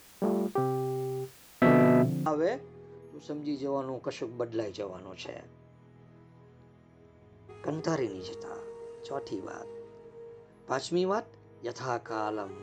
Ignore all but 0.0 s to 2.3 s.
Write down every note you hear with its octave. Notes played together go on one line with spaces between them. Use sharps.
G3 A3 F4
C3 G4
B2 D3 F3 C4 E5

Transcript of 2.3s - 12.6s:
આવે, તો સમજી જવાનું, કશુંક બદલાઈ જવાનું છે. કંટારી નહીં જતા ચોથી વાત. પાંચમી વાત, યથાકાલમ.